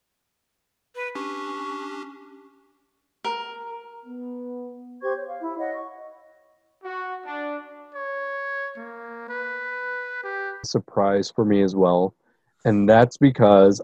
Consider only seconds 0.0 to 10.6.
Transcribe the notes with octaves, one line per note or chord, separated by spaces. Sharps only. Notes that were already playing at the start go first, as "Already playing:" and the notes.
B4
C#4 D4 G4 C#6
A#4
B3
G4 C5 C#6 G#6
C#5
F5
E4
C#5 D#5 F#5
C#6
F#4
D4
C#5
A#3
B4
G4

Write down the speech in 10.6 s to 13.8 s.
surprise for me as well. And that's because